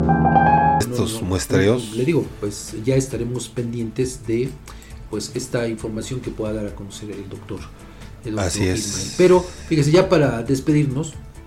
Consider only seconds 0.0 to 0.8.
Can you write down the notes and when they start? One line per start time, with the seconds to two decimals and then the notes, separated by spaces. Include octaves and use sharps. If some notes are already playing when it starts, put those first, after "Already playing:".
Already playing: D#2 C#3 E3
0.09 G5
0.25 G5
0.35 G5
0.46 G#5
0.58 G#5